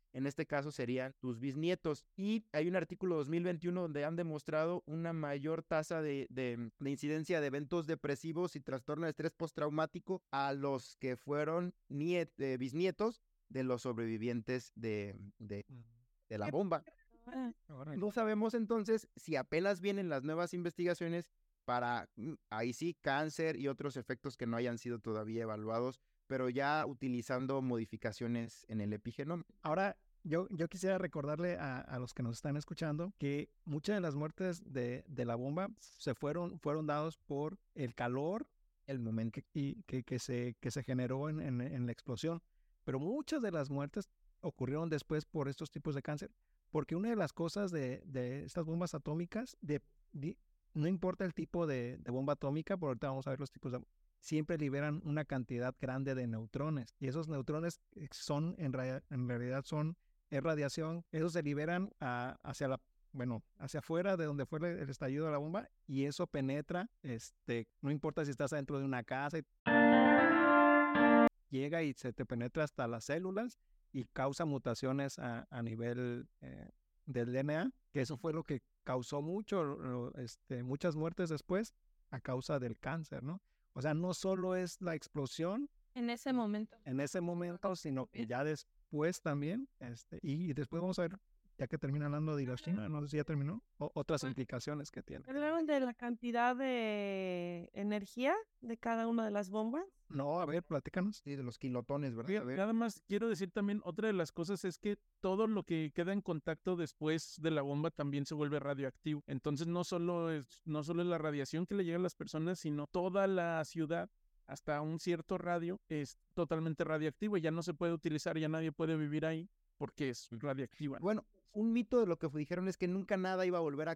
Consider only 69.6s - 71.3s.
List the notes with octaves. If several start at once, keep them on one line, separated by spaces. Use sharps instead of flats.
A#3 D4
C4
D4
E4
D4 F4
A#3 D4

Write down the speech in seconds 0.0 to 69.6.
En este caso serían tus bisnietos. Y hay un artículo 2021 donde han demostrado una mayor tasa de, incidencia de eventos depresivos y trastorno de estrés postraumático a los que fueron eh, bisnietos de los sobrevivientes de, de, de la bomba. No sabemos entonces si apenas vienen las nuevas investigaciones para, mm, ahí sí, cáncer y otros efectos que no hayan sido todavía evaluados, pero ya utilizando modificaciones en el epigenoma. Ahora, yo, yo quisiera recordarle a, los que nos están escuchando que muchas de las muertes de, de la bomba se fueron, fueron dados por el calor, el momento y que, que, se, que se generó en, en, la explosión. Pero muchas de las muertes ocurrieron después por estos tipos de cáncer. Porque una de las cosas de, estas bombas atómicas de, no importa el tipo de, bomba atómica, por ahorita vamos a ver los tipos de siempre liberan una cantidad grande de neutrones y esos neutrones eh, son en, realidad son radiación, esos se liberan hacia la bueno, hacia afuera de donde fue el estallido de la bomba y eso penetra, este, no importa si estás dentro de una casa,